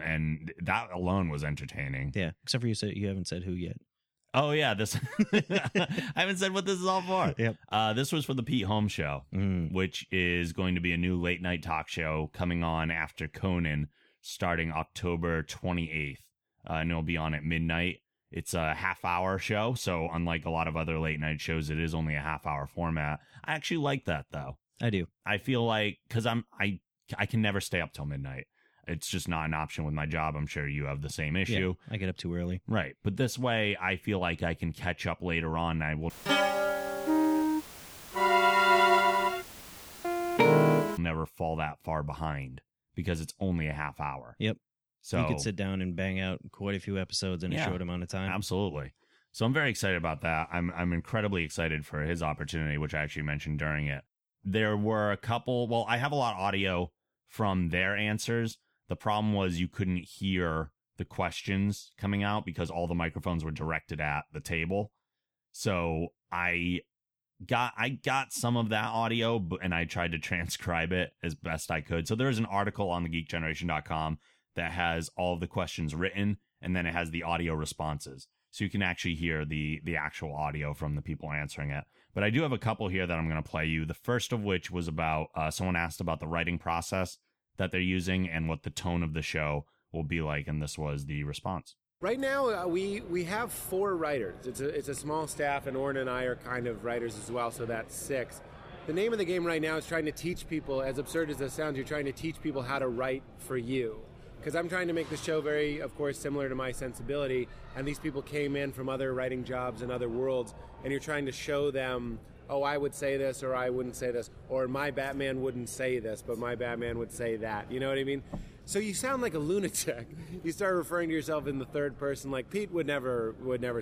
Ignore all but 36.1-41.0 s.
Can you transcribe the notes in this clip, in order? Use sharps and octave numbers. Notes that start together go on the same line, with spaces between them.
G3 C#4
D#4
G3 F#4 F5 B5
F4
B2 D3 D#3 G#3 E4 A#4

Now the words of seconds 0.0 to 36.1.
And that alone was entertaining. Yeah. Except for you said you haven't said who yet. Oh, yeah. This, I haven't said what this is all for. Yep. Uh, this was for the Pete Holmes show, Mm. which is going to be a new late night talk show coming on after Conan starting October 28th. Uh, and it'll be on at midnight. It's a half hour show. So unlike a lot of other late night shows, it is only a half hour format. I actually like that though. I do. I feel like, cause I'm, I, I can never stay up till midnight. It's just not an option with my job. I'm sure you have the same issue. Yeah, I get up too early. Right. But this way, I feel like I can catch up later on and I will